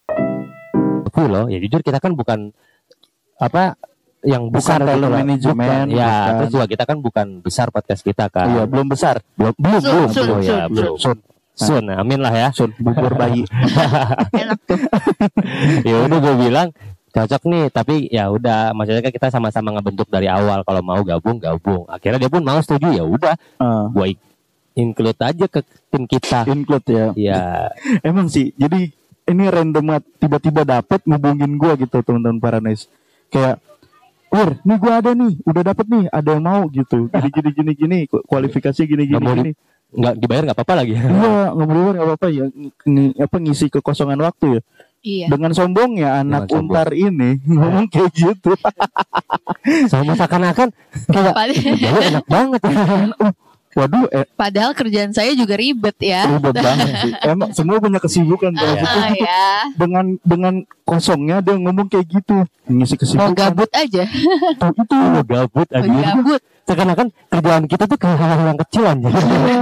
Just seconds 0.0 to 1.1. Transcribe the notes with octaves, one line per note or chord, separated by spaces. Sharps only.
D#5
C3 D#3 G3 E5
C3 D#3 G3